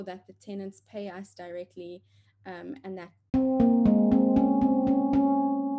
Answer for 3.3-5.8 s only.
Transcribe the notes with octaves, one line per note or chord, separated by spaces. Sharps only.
C4
A#3
G#3
C4
C#4
C4
C#4
C#4